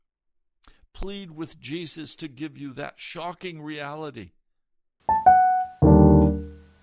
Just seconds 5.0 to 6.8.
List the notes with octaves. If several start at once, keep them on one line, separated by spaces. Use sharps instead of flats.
A5
F#5
D#2 D3 G3 D4